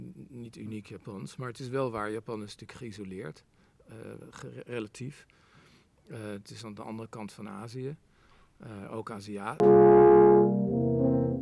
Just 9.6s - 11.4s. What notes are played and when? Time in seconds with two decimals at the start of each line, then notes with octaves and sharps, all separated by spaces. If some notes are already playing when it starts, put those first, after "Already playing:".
Already playing: C3 G3 A#3 F4 G#4
10.04 C3 G3 A#3
10.67 E2 C3 E3 A#3
10.99 C4